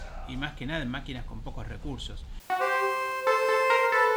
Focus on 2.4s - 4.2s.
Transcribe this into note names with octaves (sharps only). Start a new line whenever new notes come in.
F#4
G4 C5
A4 C5
A4
A#4
A4 B4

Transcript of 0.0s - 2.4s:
y más que nada en máquinas con pocos recursos.